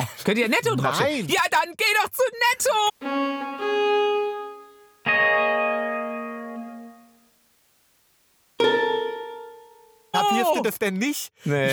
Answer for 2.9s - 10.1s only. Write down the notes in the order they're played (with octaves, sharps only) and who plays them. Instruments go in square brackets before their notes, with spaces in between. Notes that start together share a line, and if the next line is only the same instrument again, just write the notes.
[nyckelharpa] C#4
G#4
[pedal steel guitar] A#3 G#4 C#5 D#5
[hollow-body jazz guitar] A4 A#4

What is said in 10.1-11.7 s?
Kapierst du das denn nicht? Nee.